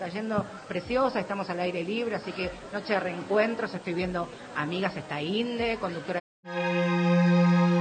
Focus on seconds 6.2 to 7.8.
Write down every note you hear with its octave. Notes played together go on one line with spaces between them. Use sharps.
F3 C5 G#5 A#5 D#6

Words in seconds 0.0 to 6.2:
cayendo preciosa, estamos al aire libre, así que noche de reencuentros, estoy viendo amigas, está Inde, conductora